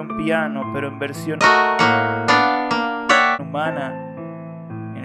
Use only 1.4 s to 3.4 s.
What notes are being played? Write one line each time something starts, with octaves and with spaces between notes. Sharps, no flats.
A3 F#4 A#4 D#5
A2 A#3 F#5
B3 D4 D5 F5 F#5
A#3
C#5 D5 E5 F#5 G5